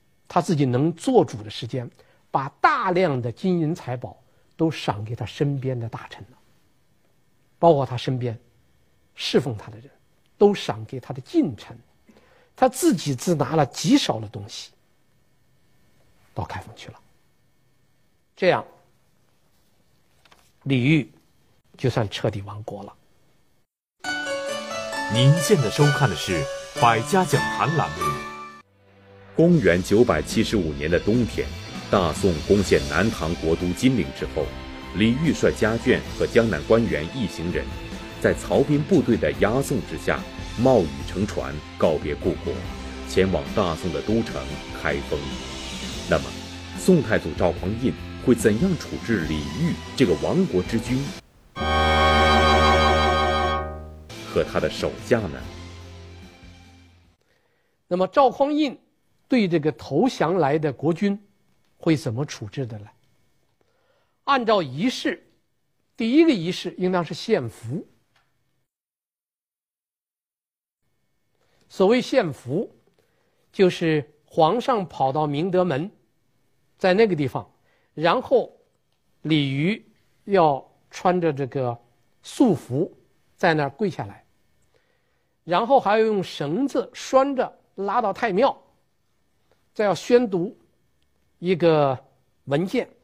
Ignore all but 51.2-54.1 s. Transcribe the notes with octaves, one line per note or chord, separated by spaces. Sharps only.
D#2 F#4 C#5 D#5 G5 C#6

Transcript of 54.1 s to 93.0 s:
和他的手下呢？那么，赵匡胤对这个投降来的国君会怎么处置的呢？按照仪式，第一个仪式应当是献俘。所谓献俘，就是皇上跑到明德门，在那个地方，然后李渔要穿着这个素服在那儿跪下来，然后还要用绳子拴着拉到太庙，再要宣读一个文件，